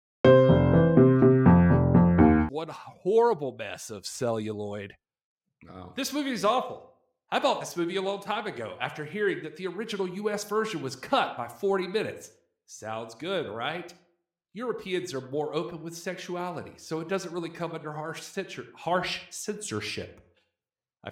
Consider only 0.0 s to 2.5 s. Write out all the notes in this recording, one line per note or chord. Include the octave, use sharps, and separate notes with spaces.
C3 C5
F1
E3
C3
C3
F2
F1
F2
D#2